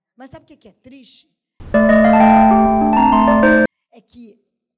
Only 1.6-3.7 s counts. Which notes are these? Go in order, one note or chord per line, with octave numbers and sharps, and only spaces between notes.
A3 D5
A3 D#5
A3 F5
A5
A3 G5
A3
G4
A3
D4
A5
C4 A#5
A3 C6
A3 D5
D#4 C5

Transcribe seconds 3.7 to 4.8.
É que